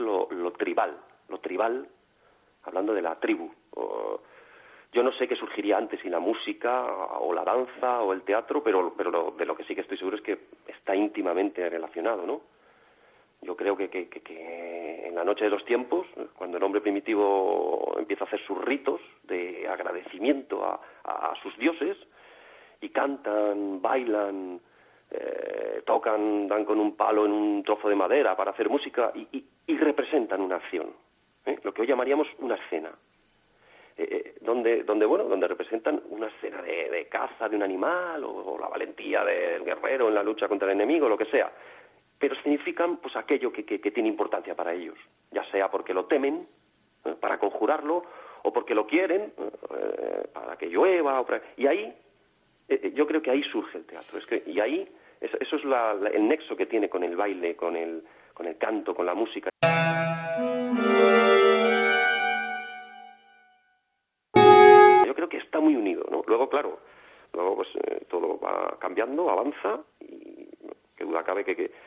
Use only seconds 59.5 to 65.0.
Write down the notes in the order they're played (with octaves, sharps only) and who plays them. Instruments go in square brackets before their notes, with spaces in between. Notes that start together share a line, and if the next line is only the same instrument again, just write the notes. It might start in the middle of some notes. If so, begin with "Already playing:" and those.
[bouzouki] E3
[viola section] B3
A3 G4 A#4 D5 E5 F5
F#5 G5
[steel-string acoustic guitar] F#4 [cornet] G#4